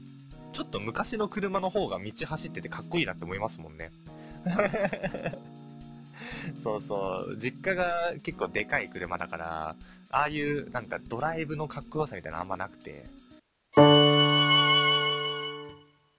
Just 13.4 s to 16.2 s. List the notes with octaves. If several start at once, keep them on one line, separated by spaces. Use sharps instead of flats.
D3 D4 C#6 F#6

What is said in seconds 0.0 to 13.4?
ちょっと昔の車の方が道走っててかっこいいなって思いますもんね。そうそう、実家が結構でかい車だから、ああいうなんかドライブのかっこよさみたいなのあんまなくて、